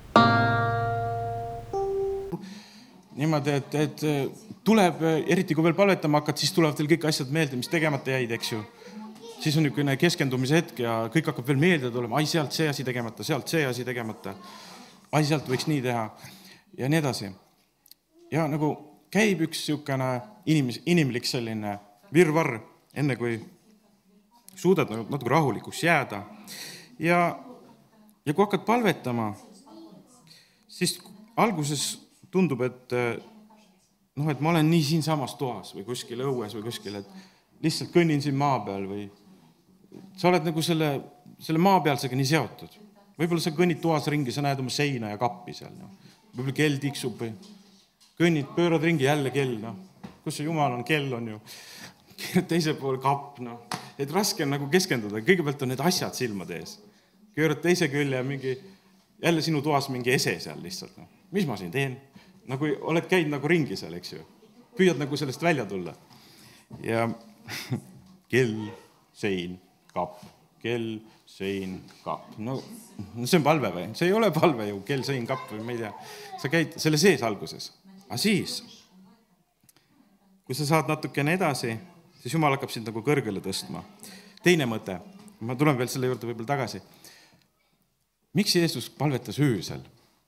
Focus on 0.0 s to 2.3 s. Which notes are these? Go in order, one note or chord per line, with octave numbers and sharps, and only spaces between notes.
A2 C3 A#3
G4